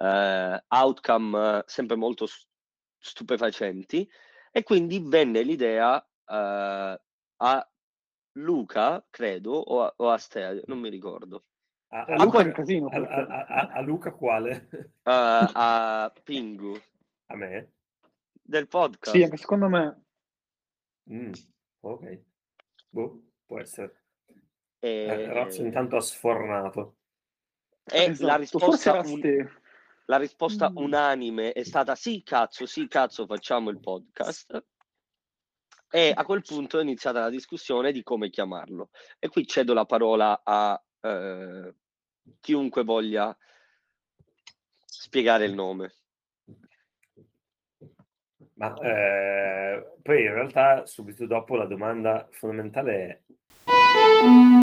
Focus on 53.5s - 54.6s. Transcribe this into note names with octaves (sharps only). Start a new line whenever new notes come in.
B4
A4
B3